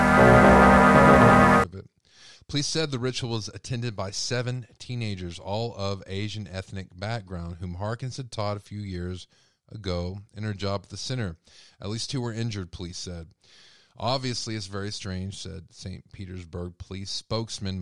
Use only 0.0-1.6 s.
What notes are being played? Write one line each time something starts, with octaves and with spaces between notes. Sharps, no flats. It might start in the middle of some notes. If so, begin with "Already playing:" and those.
Already playing: D#2 D#3 G3 B3
B1 B2
C2 C3
C#2 C#3
C#2 C#3
A#1 A#2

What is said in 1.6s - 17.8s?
of it. Police said the ritual was attended by seven teenagers, all of Asian ethnic background, whom Harkins had taught a few years ago in her job at the center. At least two were injured, police said. Obviously, it's very strange, said St. Petersburg police spokesman